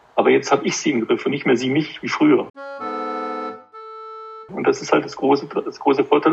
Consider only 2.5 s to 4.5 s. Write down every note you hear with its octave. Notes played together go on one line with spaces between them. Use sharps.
C#4
G#2 B3 A4
A4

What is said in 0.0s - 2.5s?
Aber jetzt habe ich sie im Griff und nicht mehr sie mich wie früher.